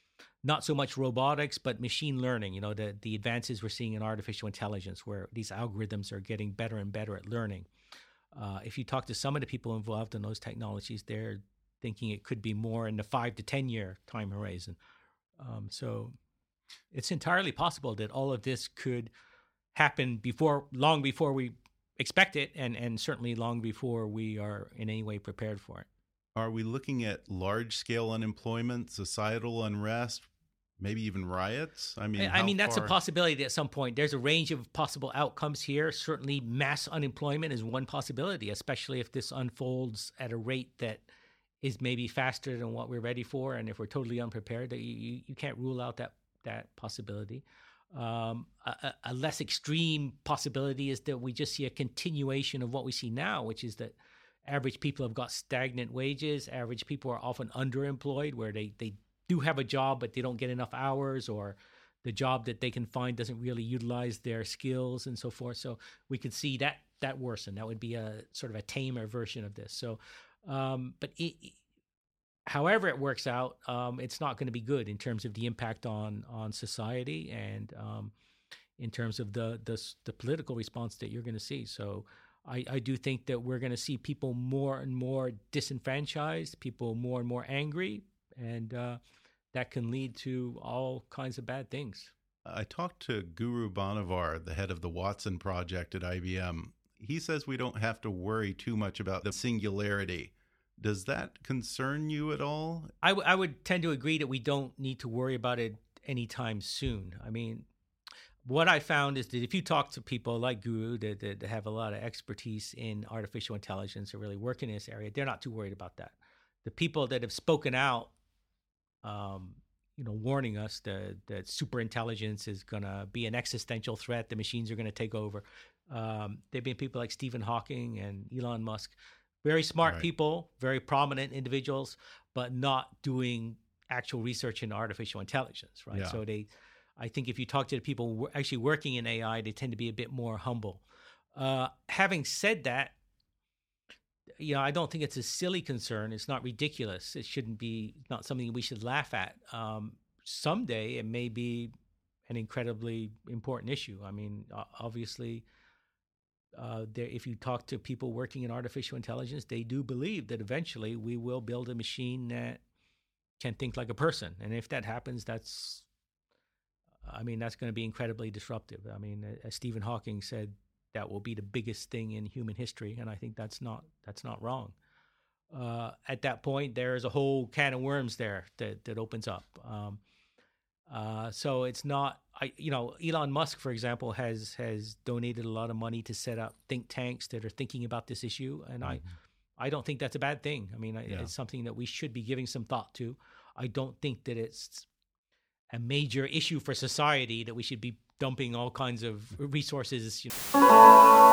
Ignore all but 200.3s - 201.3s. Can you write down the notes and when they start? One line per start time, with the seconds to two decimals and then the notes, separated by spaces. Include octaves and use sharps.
200.54 C#4
200.62 B4
200.69 A3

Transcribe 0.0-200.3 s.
not so much robotics, but machine learning. You know, the the advances we're seeing in artificial intelligence, where these algorithms are getting better and better at learning. Uh, if you talk to some of the people involved in those technologies, they're thinking it could be more in the five to ten year time horizon. Um, so it's entirely possible that all of this could happen before long before we expect it, and and certainly long before we are in any way prepared for it. Are we looking at large scale unemployment, societal unrest, maybe even riots? I mean, I mean that's far... a possibility at some point. There's a range of possible outcomes here. Certainly, mass unemployment is one possibility, especially if this unfolds at a rate that is maybe faster than what we're ready for, and if we're totally unprepared, that you, you can't rule out that that possibility. Um, a, a, less extreme possibility is that we just see a continuation of what we see now, which is that average people have got stagnant wages. Average people are often underemployed, where they, they do have a job, but they don't get enough hours, or the job that they can find doesn't really utilize their skills and so forth. So we could see that that worsen. That would be a sort of a tamer version of this. So, um, but it, however it works out, um, it's not going to be good in terms of the impact on on society and um, in terms of the, the, the political response that you're going to see. So. I, I do think that we're going to see people more and more disenfranchised, people more and more angry, and uh, that can lead to all kinds of bad things. I talked to Guru Banavar, the head of the Watson project at IBM. He says we don't have to worry too much about the singularity does that concern you at all? I, I would tend to agree that we don't need to worry about it anytime soon. I mean, what I found is that if you talk to people like Guru that, that, have a lot of expertise in artificial intelligence or really work in this area, they're not too worried about that. The people that have spoken out, um, you know, warning us that, that super intelligence is going to be an existential threat, the machines are going to take over. Um, there have been people like Stephen Hawking and Elon Musk very smart right. people, very prominent individuals, but not doing actual research in artificial intelligence, right? Yeah. So they, I think if you talk to the people actually working in AI, they tend to be a bit more humble. Uh, having said that, you know, I don't think it's a silly concern. It's not ridiculous. It shouldn't be not something we should laugh at. Um, someday it may be an incredibly important issue. I mean, obviously, uh, if you talk to people working in artificial intelligence, they do believe that eventually we will build a machine that can think like a person. And if that happens, that's, I mean, that's going to be incredibly disruptive. I mean, as Stephen Hawking said, that will be the biggest thing in human history, and I think that's not that's not wrong. Uh, at that point, there is a whole can of worms there that that opens up. Um, Uh, so it's not, I, you know, Elon Musk, for example, has has donated a lot of money to set up think tanks that are thinking about this issue, and mm-hmm. I, I don't think that's a bad thing. I mean, yeah. it's something that we should be giving some thought to. I don't think that it's a major issue for society that we should be dumping all kinds of resources, you